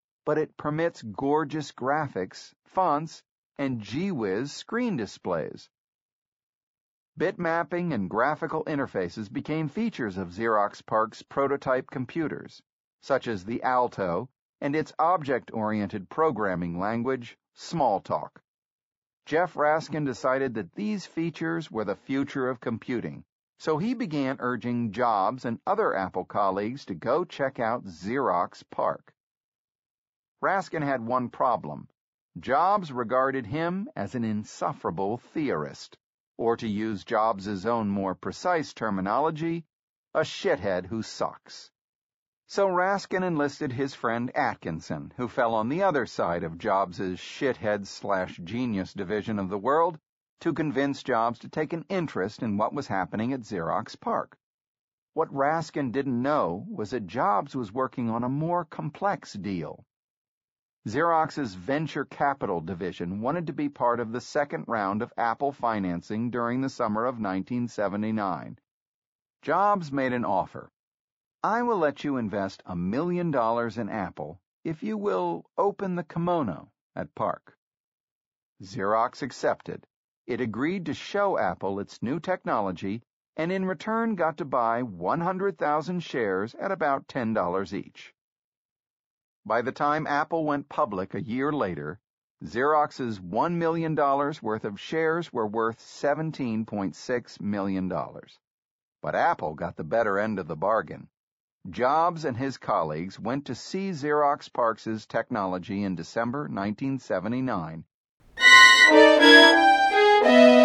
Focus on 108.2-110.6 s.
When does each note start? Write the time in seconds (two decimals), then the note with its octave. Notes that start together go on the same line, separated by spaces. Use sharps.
108.41 C6 F#6 A#6 B6
108.91 D#4 A4 D5
109.21 D4 E4 A#4 G#6
109.55 G5
109.93 G#4
110.24 B3 D#5 E5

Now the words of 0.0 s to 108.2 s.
but it permits gorgeous graphics, fonts, and gee-whiz screen displays. Bitmapping and graphical interfaces became features of Xerox PARC's prototype computers, such as the Alto and its object-oriented programming language, Smalltalk. Jeff Raskin decided that these features were the future of computing, so he began urging Jobs and other Apple colleagues to go check out Xerox PARC. Raskin had one problem. Jobs regarded him as an insufferable theorist, or to use Jobs' own more precise terminology, a shithead who sucks. So Raskin enlisted his friend Atkinson, who fell on the other side of Jobs' shithead slash genius division of the world, to convince Jobs to take an interest in what was happening at Xerox PARC. What Raskin didn't know was that Jobs was working on a more complex deal. Xerox's venture capital division wanted to be part of the second round of Apple financing during the summer of 1979. Jobs made an offer I will let you invest a million dollars in Apple if you will open the kimono at PARC. Xerox accepted. It agreed to show Apple its new technology and in return got to buy 100,000 shares at about $10 each. By the time Apple went public a year later, Xerox's $1 million worth of shares were worth $17.6 million. But Apple got the better end of the bargain. Jobs and his colleagues went to see Xerox PARC's technology in December 1979,